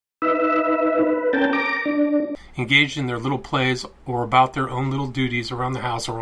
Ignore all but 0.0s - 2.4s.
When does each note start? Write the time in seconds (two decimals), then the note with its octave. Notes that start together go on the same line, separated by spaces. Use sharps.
0.22 D#4 B4 E5
1.03 B4
1.33 C#4 A#4 G5 A5
1.53 A#5 D6
1.86 D4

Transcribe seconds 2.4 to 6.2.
engaged in their little plays or about their own little duties around the house or